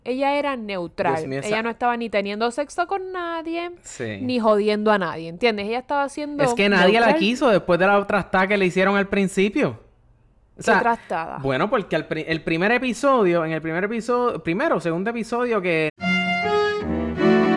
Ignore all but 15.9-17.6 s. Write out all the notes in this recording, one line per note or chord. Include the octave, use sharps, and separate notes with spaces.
F#3 F5
G#4
D#2 E3
F3 A3 D4 E4 F#4